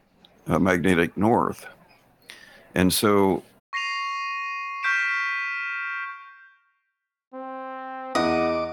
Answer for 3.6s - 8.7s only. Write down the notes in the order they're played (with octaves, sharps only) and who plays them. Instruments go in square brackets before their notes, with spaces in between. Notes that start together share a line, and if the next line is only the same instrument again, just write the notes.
[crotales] C#6 A#6 C7 D#7 F7
C#6 F6 G6 B6 D7 E7
[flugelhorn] C4
[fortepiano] E2 [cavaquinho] D#5 [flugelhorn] F#5 [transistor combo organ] D6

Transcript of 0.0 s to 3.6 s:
uh, magnetic north. And so